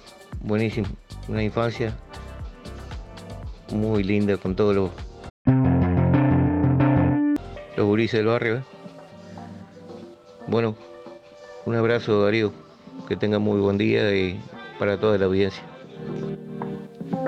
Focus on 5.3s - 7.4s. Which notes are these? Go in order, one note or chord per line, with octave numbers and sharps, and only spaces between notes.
C3 C4
F2
F2
C3
C3 D4
F2
F2
C3
C3 D4
F2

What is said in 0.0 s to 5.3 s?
Buenísimo. Una infancia muy linda con todos los,